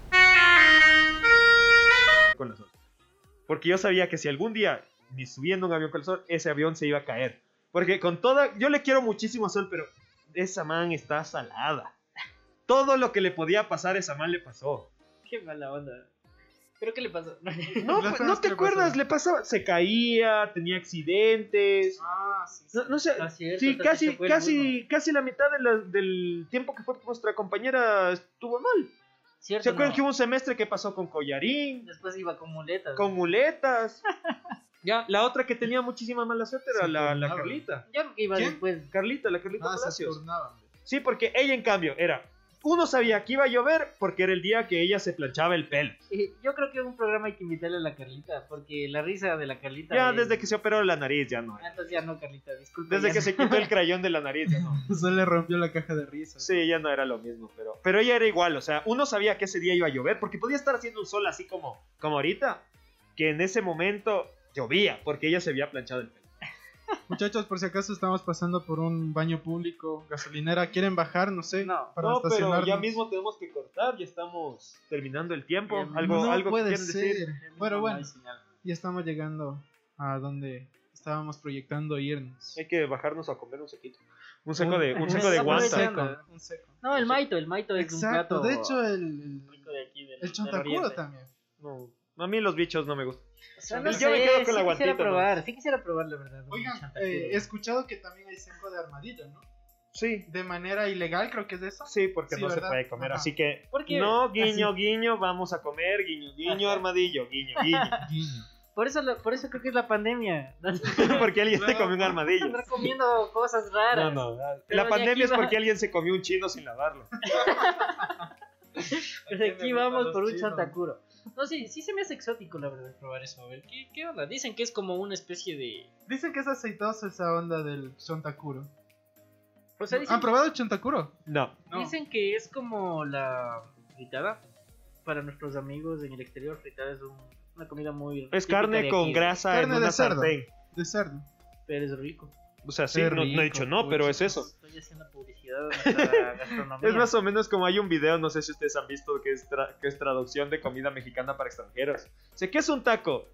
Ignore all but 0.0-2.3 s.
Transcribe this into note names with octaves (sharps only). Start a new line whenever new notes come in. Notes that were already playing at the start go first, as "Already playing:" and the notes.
F#4
F4
D#4
D#4
A#4
B4
D#5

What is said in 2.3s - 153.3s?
con la Sol. Porque yo sabía que si algún día me subía en un avión con la Sol, ese avión se iba a caer. Porque con toda, yo le quiero muchísimo a Sol, pero esa man está salada. Todo lo que le podía pasar a esa man le pasó. Qué mala onda. ¿Pero qué le pasó? No, pues, no que te acuerdas, pasó. le pasaba, se caía, tenía accidentes. Ah, sí. sí. No, no sé, Ah, cierto, sí, casi, casi, casi la mitad de la- del tiempo que fue nuestra compañera estuvo mal. ¿Cierto? ¿Se acuerdan no? que hubo un semestre que pasó con collarín, Después iba con muletas. con muletas? ya, la otra que tenía muchísima mala suerte era la, la. Carlita. Yo creo que iba ¿Quién? después. Carlita, la Carlita Ah, se Palacios. turnaban. Sí, porque ella en cambio era, uno sabía que iba a llover porque era el día que ella se planchaba el pelo. Yo creo que en un programa hay que invitarle a la Carlita, porque la risa de la Carlita. Ya es- desde que se operó la nariz ya no. Ah, Entonces ya no, Carlita, disculpa. Desde que no. se quitó el crayón de la nariz ya no. Se le rompió la caja de risas. Sí, ya no era lo mismo, pero, pero ella era igual, o sea, uno sabía que ese día iba a llover, porque podía estar haciendo un sol así como, como ahorita, que en ese momento llovía, porque ella se había planchado el pelo. Muchachos, por si acaso estamos pasando por un baño público, gasolinera, ¿quieren bajar? No sé. No, para no, pero ya mismo tenemos que cortar, ya estamos terminando el tiempo. Bien, algo no algo puede ser. decir. Bueno, No bueno, ya estamos llegando a donde estábamos proyectando irnos. Hay que bajarnos a comer un sequito. Un seco de, un un seco de guanta. Un seco. No, el maito, el maito es un Exacto, plato de hecho el, el, rico de aquí del, el también. No, a mí los bichos no me gustan. O sea, Yo no me sé, quedo con la sí quisiera guantita, ¿no? probar, sí quisiera probar la verdad. Oigan, eh, he escuchado que también hay seco de armadillo, ¿no? Sí, De manera ilegal, creo que es de eso. sí, porque Sí, no se puede comer. Ajá. Así que, ¿Por qué? no, guiño, guiño, vamos a comer, guiño, guiño, Ajá. armadillo, guiño, guiño. Guiño. Por eso, lo- por eso creo que es la pandemia. porque alguien se comió un armadillo. Andar comiendo cosas raras. No, no. La de pandemia aquí es va- porque alguien se comió un chino sin lavarlo. Pero aquí me vamos por un chantacuro. No, sí, sí se me hace exótico la verdad probar eso. A ver, ¿qué, qué onda? Dicen que es como una especie de... Dicen que es aceitoso esa onda del chontacuro. O sea, dicen, ¿Han probado el chontacuro? No. No. dicen que es como la fritada. Para nuestros amigos en el exterior, fritada es un- una comida muy... Es carne de con grasa Carne en de una cerdo. sartén. De cerdo. Pero es rico. O sea, sí, no, no he dicho no, pero es eso. Estoy haciendo publicidad de gastronomía. Es más o menos como hay un video, no sé si ustedes han visto, que es, tra- que es traducción de comida mexicana para extranjeros. O sea, ¿qué es un taco?